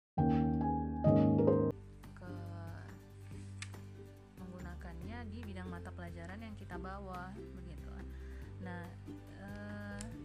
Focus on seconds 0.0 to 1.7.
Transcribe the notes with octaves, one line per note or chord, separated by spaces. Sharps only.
D#2 D#3 A#3 C#4 G5
G#5
G#2 D#3 A#3 C#4 D#5
A#4
C5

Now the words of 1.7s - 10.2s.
Ke menggunakannya di bidang mata pelajaran yang kita bawa begitu nah uh,